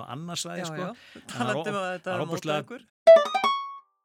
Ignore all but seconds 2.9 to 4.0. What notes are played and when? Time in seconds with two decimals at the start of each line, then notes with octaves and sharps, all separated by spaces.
3.07 E5
3.16 D5
3.25 D#6
3.34 G5
3.44 C#6